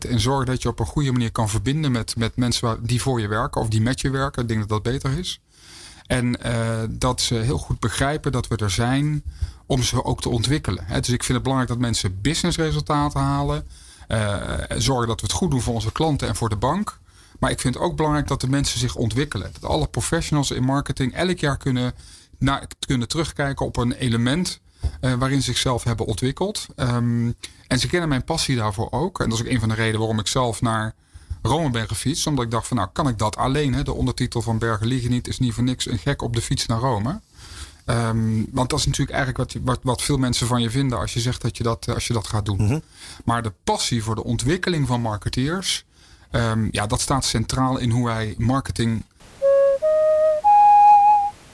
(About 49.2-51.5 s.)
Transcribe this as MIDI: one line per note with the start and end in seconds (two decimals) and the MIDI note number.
49.42 49.76 73
49.82 50.39 75
50.44 51.26 80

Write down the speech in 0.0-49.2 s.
En zorg dat je op een goede manier kan verbinden met, met mensen waar- die voor je werken of die met je werken. Ik denk dat dat beter is. En eh, dat ze heel goed begrijpen dat we er zijn om ze ook te ontwikkelen. Dus ik vind het belangrijk dat mensen businessresultaten halen. Eh, zorgen dat we het goed doen voor onze klanten en voor de bank. Maar ik vind het ook belangrijk dat de mensen zich ontwikkelen. Dat alle professionals in marketing elk jaar kunnen, naar, kunnen terugkijken op een element eh, waarin ze zichzelf hebben ontwikkeld. Ehm, en ze kennen mijn passie daarvoor ook. En dat is ook een van de redenen waarom ik zelf naar Rome ben gefietst. Omdat ik dacht van nou kan ik dat alleen. Hè? De ondertitel van Bergen liegen niet is niet voor niks een gek op de fiets naar Rome. Ehm, want dat is natuurlijk eigenlijk wat, wat, wat veel mensen van je vinden als je zegt dat je dat, eh, als je dat gaat doen. Maar de passie voor de ontwikkeling van marketeers, ehm, ja, dat staat centraal in hoe wij marketing